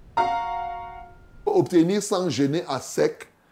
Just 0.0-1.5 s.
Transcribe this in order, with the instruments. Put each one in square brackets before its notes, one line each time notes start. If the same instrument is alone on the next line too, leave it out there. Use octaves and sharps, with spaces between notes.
[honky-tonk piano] F#4 F5 A#5